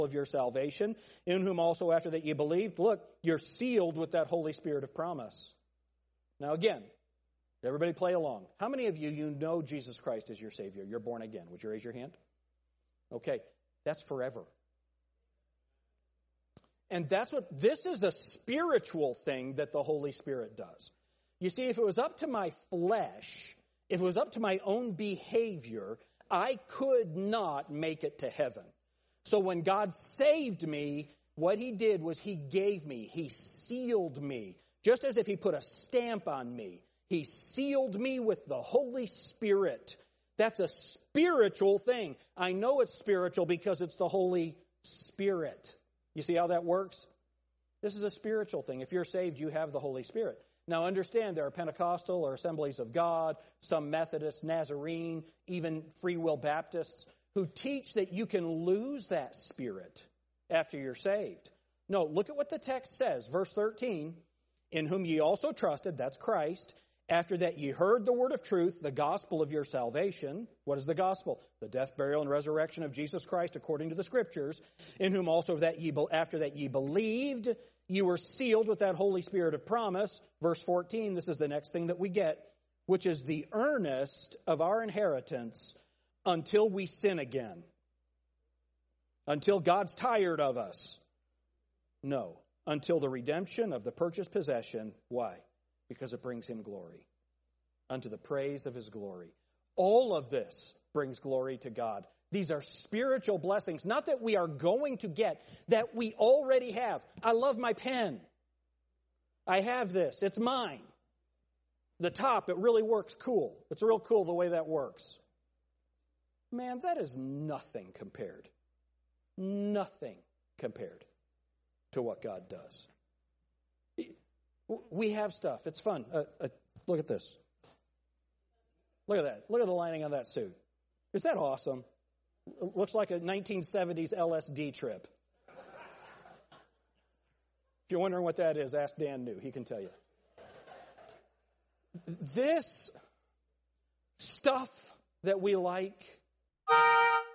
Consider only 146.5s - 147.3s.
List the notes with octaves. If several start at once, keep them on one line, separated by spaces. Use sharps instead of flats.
A#4 G5 D#6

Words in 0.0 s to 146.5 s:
of your salvation, in whom also after that ye believed, look, you're sealed with that Holy Spirit of promise. Now again, everybody play along. How many of you, you know Jesus Christ as your Savior? You're born again. Would you raise your hand? Okay, that's forever. And that's what, this is a spiritual thing that the Holy Spirit does. You see, if it was up to my flesh, if it was up to my own behavior, I could not make it to heaven. So when God saved me, what he did was he gave me, he sealed me, just as if he put a stamp on me. He sealed me with the Holy Spirit. That's a spiritual thing. I know it's spiritual because it's the Holy Spirit. You see how that works? This is a spiritual thing. If you're saved, you have the Holy Spirit. Now understand there are Pentecostal or Assemblies of God, some Methodist, Nazarene, even Free Will Baptists who teach that you can lose that spirit after you're saved. No, look at what the text says. Verse 13, in whom ye also trusted, that's Christ, after that ye heard the word of truth, the gospel of your salvation. What is the gospel? The death, burial, and resurrection of Jesus Christ according to the scriptures, in whom also that ye, after that ye believed, you were sealed with that Holy Spirit of promise. Verse 14, this is the next thing that we get, which is the earnest of our inheritance until we sin again. Until God's tired of us. No. Until the redemption of the purchased possession. Why? Because it brings him glory. Unto the praise of his glory. All of this brings glory to God. These are spiritual blessings, not that we are going to get, that we already have. I love my pen. I have this. It's mine. the top, it really works cool. It's real cool the way that works. Man, that is nothing compared. Nothing compared to what God does. We have stuff. It's fun. Uh, uh, look at this. Look at that. Look at the lining on that suit. Is that awesome? Looks like a 1970s LSD trip. If you're wondering what that is, ask Dan New. He can tell you. This stuff that we like,